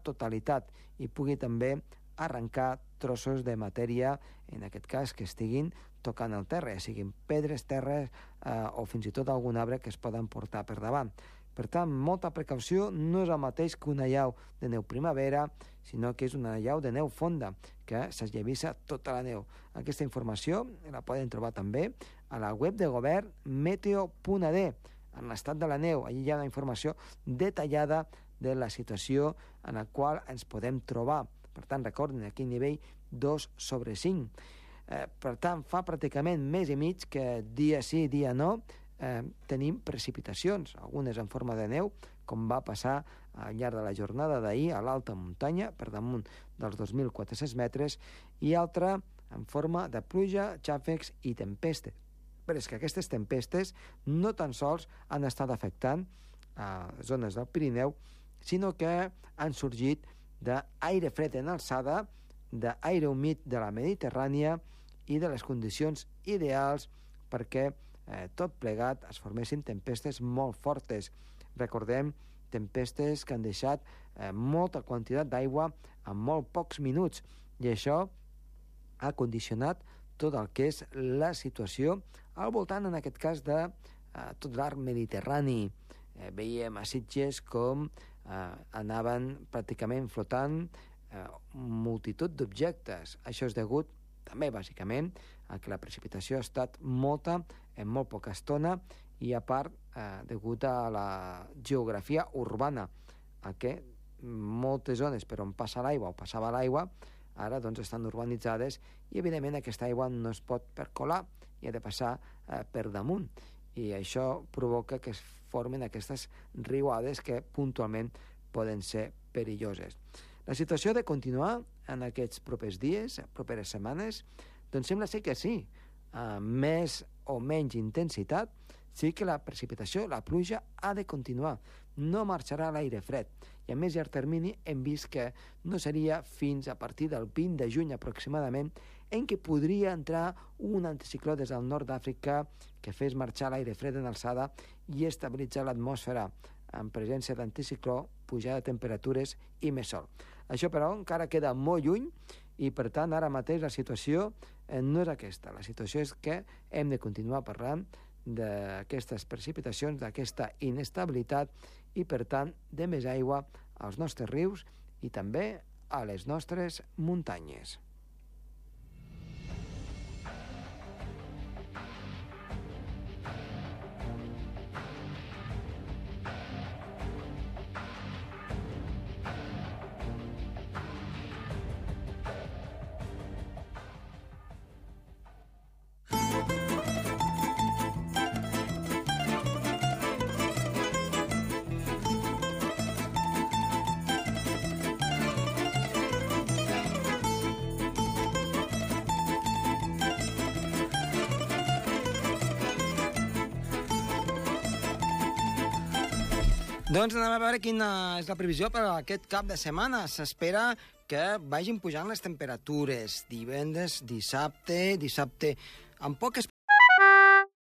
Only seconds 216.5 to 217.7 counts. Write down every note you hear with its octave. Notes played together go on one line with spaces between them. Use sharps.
G#5
B5
F#5
G4